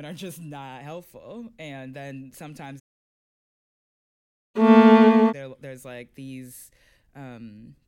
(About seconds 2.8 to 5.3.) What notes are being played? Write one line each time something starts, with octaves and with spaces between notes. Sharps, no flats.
A3 A#3